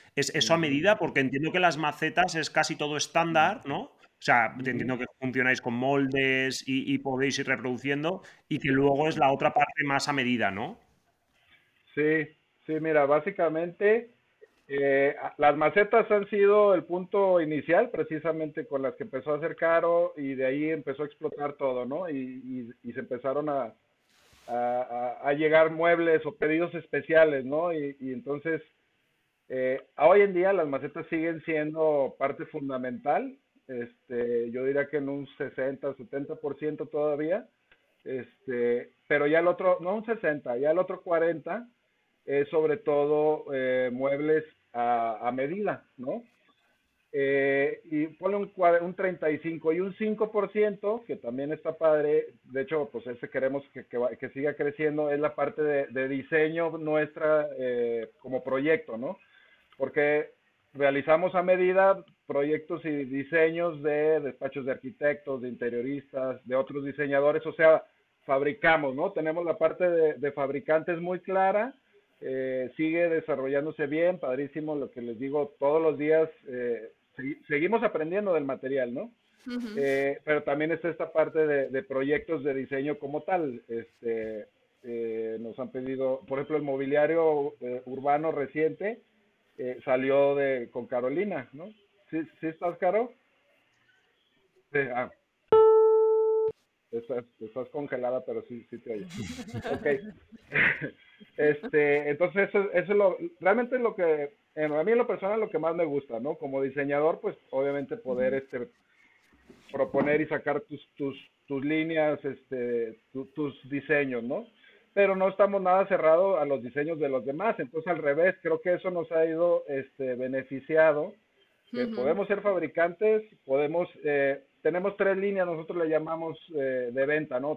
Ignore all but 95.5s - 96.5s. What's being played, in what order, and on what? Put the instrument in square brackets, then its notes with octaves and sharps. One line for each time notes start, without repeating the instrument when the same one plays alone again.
[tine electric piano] A4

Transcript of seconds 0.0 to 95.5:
¿Es eso a medida? Porque entiendo que las macetas es casi todo estándar, ¿no? O sea, entiendo que funcionáis con moldes y, y podéis ir reproduciendo y que luego es la otra parte más a medida, ¿no? Sí, sí, mira, básicamente eh, las macetas han sido el punto inicial, precisamente con las que empezó a hacer Caro y de ahí empezó a explotar todo, ¿no? Y, se empezaron a, a, llegar muebles o pedidos especiales, ¿no? Y, entonces, eh, hoy en día las macetas siguen siendo parte fundamental, este, yo diría que en un 60, 70% todavía, este, pero ya el otro, no un 60, ya el otro 40 es sobre todo eh, muebles a, medida, ¿no? Eh, y pone un, un 35 y un 5%, que también está padre, de hecho, pues ese queremos que, que, siga creciendo, es la parte de, diseño nuestra eh, como proyecto, ¿no? Porque realizamos a medida proyectos y diseños de despachos de arquitectos, de interioristas, de otros diseñadores, o sea, fabricamos, ¿no? Tenemos la parte de, de fabricantes muy clara eh, sigue desarrollándose bien, padrísimo, lo que les digo, todos los días eh, seguimos aprendiendo del material, ¿no? Eh, pero también está esta parte de, proyectos de diseño como tal. Este, nos han pedido, por ejemplo, el mobiliario urbano reciente salió de con Carolina, ¿no? ¿Sí, sí estás, Caro? Sí, ah,